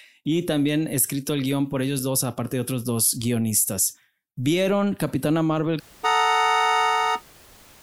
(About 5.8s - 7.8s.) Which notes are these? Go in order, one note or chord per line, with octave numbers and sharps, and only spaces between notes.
A4 F#5 A#5 D#6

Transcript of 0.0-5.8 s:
y también escrito el guion por ellos dos, aparte de otros dos guionistas. ¿Vieron Capitana Marvel?